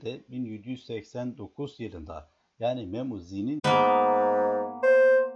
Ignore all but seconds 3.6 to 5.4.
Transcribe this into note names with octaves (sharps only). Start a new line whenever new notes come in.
G#2 A#3 B3
C5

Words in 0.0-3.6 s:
de 1789 yılında yani Memuzi'nin